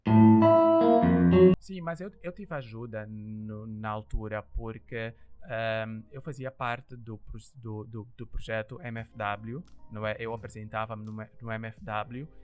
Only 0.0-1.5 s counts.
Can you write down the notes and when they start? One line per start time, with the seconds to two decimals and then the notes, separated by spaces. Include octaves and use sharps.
0.07 A2
0.42 E4
0.81 A#3
1.03 F2
1.33 F#3